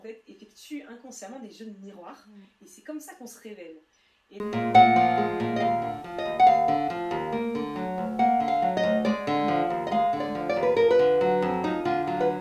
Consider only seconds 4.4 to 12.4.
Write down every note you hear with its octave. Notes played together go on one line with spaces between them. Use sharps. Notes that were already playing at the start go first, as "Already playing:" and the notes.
Already playing: G#3
A#2
A#2 F#5
F3
G#3
A#2
D#5
D#2 F5
D3
F3
D#5
D#2
F#5
D#2 F5
D3
F3
D#2
A#3
D3
F#3
D2
A#3 F#5
D3
F5
F#3
D#5
D2
G#3 D5
D3
F3
D#2
D#5
G#3 F5
D3
D5
F3
D5
D#2
B4
F2 A#4
B4
D3
F#3
F2
F2 D#4
D3 F4
F#3 F4
B4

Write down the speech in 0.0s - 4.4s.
fait, effectuent inconsciemment des jeux de miroir. Mm. Et c'est comme ça qu'on se révèle. Et